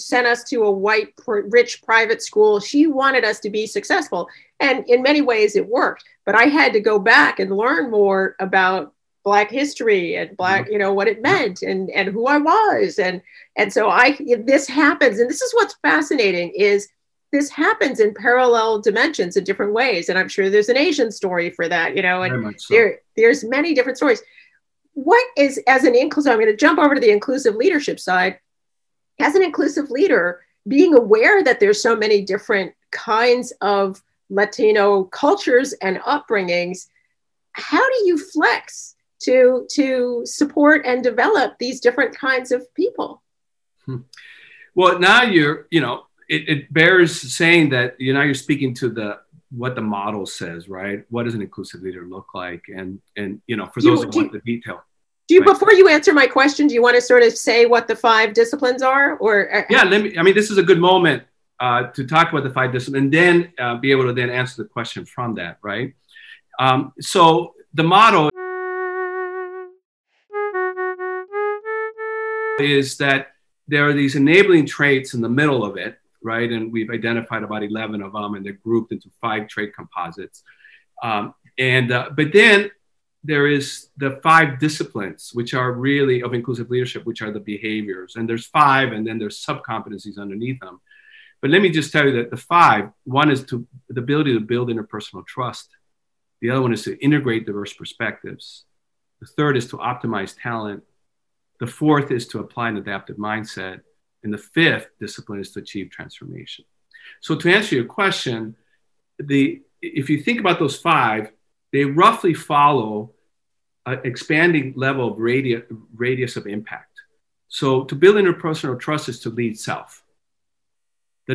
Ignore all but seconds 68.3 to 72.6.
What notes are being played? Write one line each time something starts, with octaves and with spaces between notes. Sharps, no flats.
F#4
G#4
F#4
F#4
F#4
G#4
A4
A4